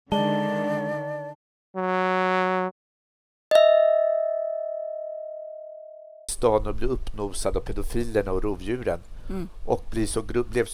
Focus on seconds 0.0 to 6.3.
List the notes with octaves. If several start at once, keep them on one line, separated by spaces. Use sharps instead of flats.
D3 D#3 G#3 D5 A5 G7
F#3
D#5 E5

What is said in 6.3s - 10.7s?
stan och bli uppnosad av pedofilerna och rovdjuren mm. och bli så, blev,